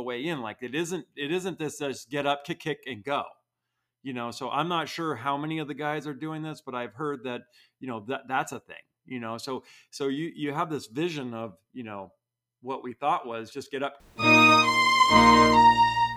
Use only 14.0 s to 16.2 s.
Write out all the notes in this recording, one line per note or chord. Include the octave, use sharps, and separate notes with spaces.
A#2 A#3 D#4 D#6
C6
A#1 A#2 A#3 D#4
A#5